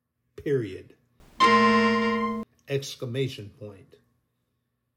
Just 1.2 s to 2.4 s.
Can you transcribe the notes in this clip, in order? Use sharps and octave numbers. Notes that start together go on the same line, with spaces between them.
A#2 A3 A#4 C6